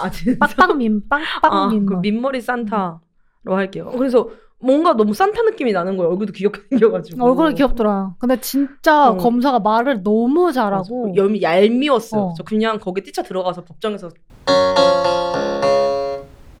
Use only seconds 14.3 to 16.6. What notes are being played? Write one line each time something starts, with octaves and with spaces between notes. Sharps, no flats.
F#2 C#4
F3 C#4
F3
C#2
C#3